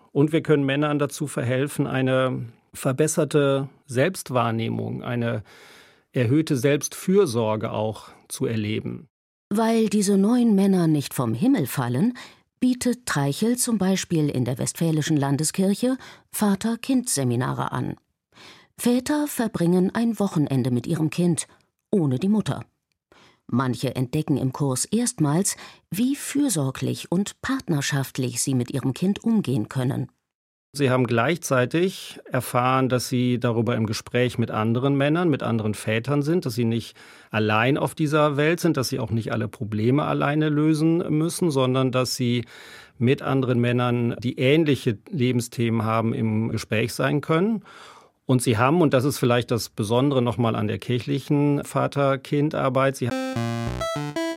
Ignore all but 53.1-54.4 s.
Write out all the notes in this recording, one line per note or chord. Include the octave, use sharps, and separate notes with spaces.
C4
A#2
B1
E5
D3
E4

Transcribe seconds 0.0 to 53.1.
Und wir können Männern dazu verhelfen, eine verbesserte Selbstwahrnehmung, eine erhöhte Selbstfürsorge auch zu erleben. Weil diese neuen Männer nicht vom Himmel fallen, bietet Treichel zum Beispiel in der Westfälischen Landeskirche Vater-Kind-Seminare an. Väter verbringen ein Wochenende mit ihrem Kind, ohne die Mutter. Manche entdecken im Kurs erstmals, wie fürsorglich und partnerschaftlich sie mit ihrem Kind umgehen können. Sie haben gleichzeitig erfahren, dass Sie darüber im Gespräch mit anderen Männern, mit anderen Vätern sind, dass Sie nicht allein auf dieser Welt sind, dass Sie auch nicht alle Probleme alleine lösen müssen, sondern dass Sie mit anderen Männern, die ähnliche Lebensthemen haben, im Gespräch sein können. Und Sie haben, und das ist vielleicht das Besondere nochmal an der kirchlichen Vater-Kind-Arbeit, Sie